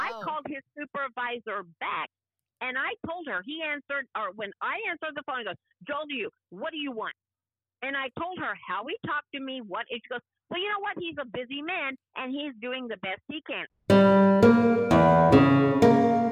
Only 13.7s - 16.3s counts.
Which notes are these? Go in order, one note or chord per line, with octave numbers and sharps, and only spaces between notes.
G3
A#3
E2
C#3
A#3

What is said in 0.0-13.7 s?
I called his supervisor back and I told her, he answered, or when I answered the phone, he goes, Joel, do you, what do you want? And I told her how he talked to me, what, and she goes, well, you know what? He's a busy man and he's doing the best he can.